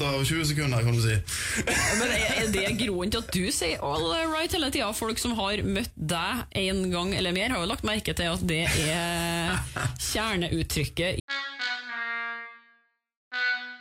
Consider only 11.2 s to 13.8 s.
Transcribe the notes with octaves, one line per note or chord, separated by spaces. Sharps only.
C#4
B3
A#3
B3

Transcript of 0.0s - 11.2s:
av 20 sekunder, kan du si. Men Er det grunnen til at du sier all right hele tida? Folk som har møtt deg en gang eller mer, har jo lagt merke til at det er kjerneuttrykket